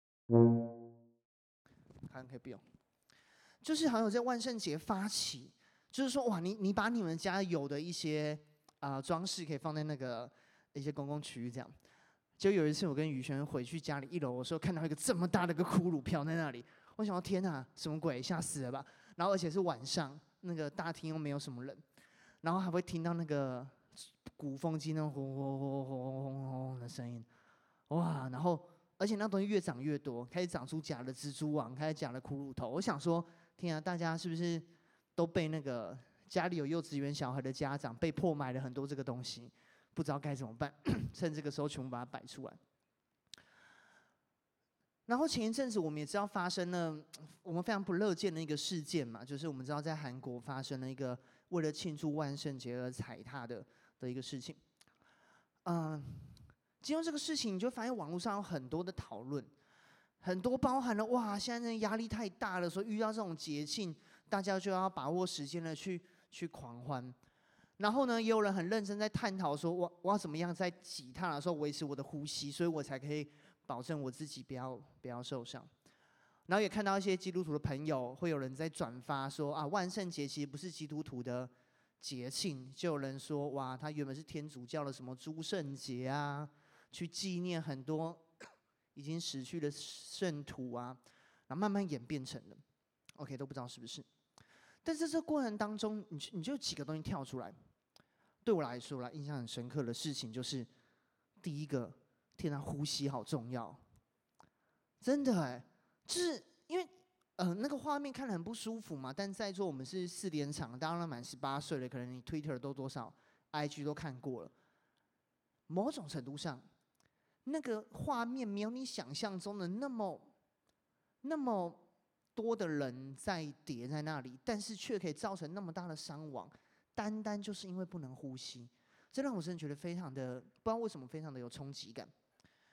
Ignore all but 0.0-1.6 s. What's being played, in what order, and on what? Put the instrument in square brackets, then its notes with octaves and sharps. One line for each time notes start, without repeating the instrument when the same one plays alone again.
[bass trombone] A#2